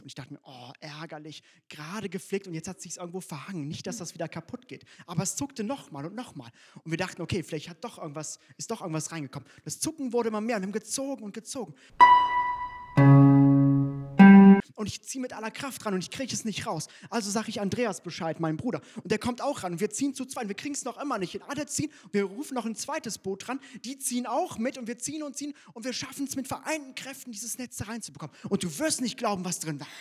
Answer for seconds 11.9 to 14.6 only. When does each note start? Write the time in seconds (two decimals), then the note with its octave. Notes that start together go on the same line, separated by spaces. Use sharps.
12.01 B5
12.97 C#3
14.19 G3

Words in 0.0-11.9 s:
Und ich dachte mir, oh, ärgerlich, gerade geflickt und jetzt hat es sich irgendwo verhangen. Nicht, dass das wieder kaputt geht. Aber es zuckte nochmal und nochmal. Und wir dachten, okay, vielleicht hat doch irgendwas, ist doch irgendwas reingekommen. Das Zucken wurde immer mehr und wir haben gezogen und gezogen.